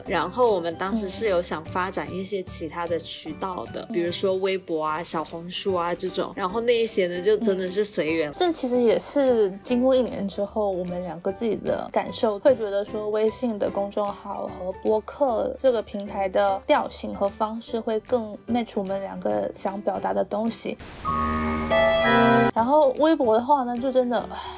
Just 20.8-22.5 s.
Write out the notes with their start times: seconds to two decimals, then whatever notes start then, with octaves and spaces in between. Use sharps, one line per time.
21.05 D#2 C#6 D#6
21.71 C#5 E5 G#5 A5 D6
22.03 C3 A#3 B4 G5 E6 G#6 A#6